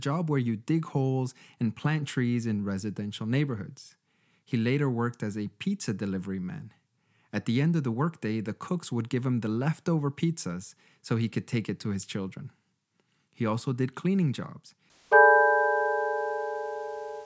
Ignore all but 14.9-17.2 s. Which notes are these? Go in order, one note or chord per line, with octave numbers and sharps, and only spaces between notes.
G#4 A4 D5 G#5 B5 G6